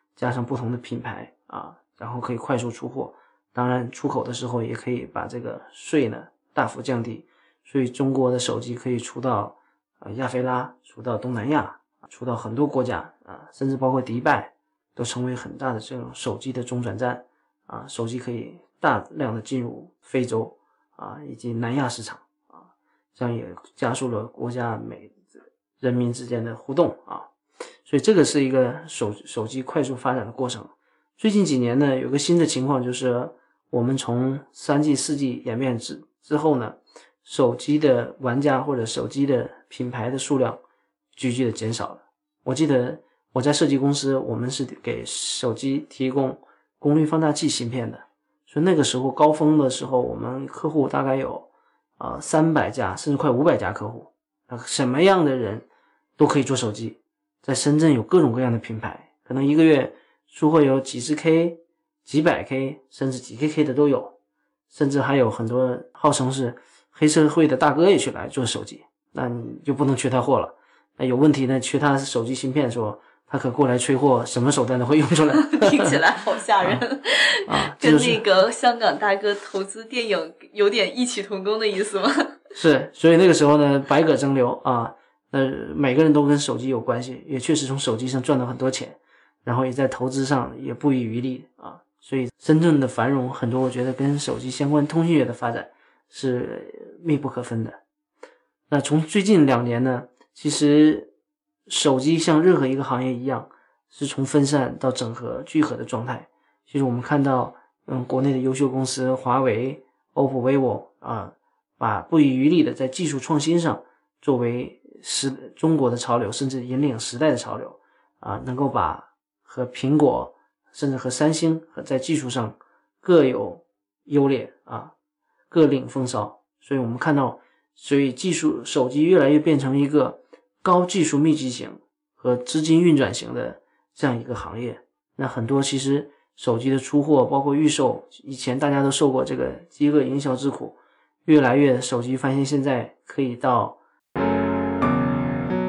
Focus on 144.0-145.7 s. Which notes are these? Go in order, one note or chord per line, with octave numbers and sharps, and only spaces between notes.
F#1 F#2 C#3 F#3 A3
F#1 E2 B2 F#3 D6
B2 F#3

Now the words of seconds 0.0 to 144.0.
加上不同的品牌啊，然后可以快速出货。当然，出口的时候也可以把这个税呢大幅降低。所以，中国的手机可以出到啊亚非拉，出到东南亚，出到很多国家啊，甚至包括迪拜，都成为很大的这种手机的中转站啊。手机可以大量的进入非洲啊以及南亚市场啊。这样也加速了国家美人民之间的互动啊，所以这个是一个手手机快速发展的过程。最近几年呢，有个新的情况就是，我们从三 G、四 G 演变之之后呢，手机的玩家或者手机的品牌的数量急剧的减少了。我记得我在设计公司，我们是给手机提供功率放大器芯片的，所以那个时候高峰的时候，我们客户大概有。啊，三百家甚至快五百家客户，啊，什么样的人都可以做手机。在深圳有各种各样的品牌，可能一个月 出货有几十 K、几百 K，甚至几 KK 的都有，甚至还有很多号称是黑社会的大哥也去来做手机，那你就不能缺他货了。那有问题呢，缺他手机芯片，的时候。他可过来催货，什么手段都会用出来。听起来好吓人啊！跟那个香港大哥投资电影有点异曲同工的意思吗？是，所以那个时候呢，百舸争流啊，那每个人都跟手机有关系，也确实从手机上赚了很多钱，然后也在投资上也不遗余力啊。所以真正的繁荣，很多我觉得跟手机相关通讯业的发展是密不可分的。那从最近两年呢，其实。手机像任何一个行业一样，是从分散到整合聚合的状态。其实我们看到，嗯，国内的优秀公司华为、OPPO、vivo 啊，把不遗余力的在技术创新上作为时中国的潮流，甚至引领时代的潮流啊，能够把和苹果甚至和三星和在技术上各有优劣啊，各领风骚。所以我们看到，所以技术手机越来越变成一个高技术密集型和资金运转型的这样一个行业。那很多其实。手机的出货，包括预售，以前大家都受过这个饥饿营销之苦，越来越手机发现现在可以到，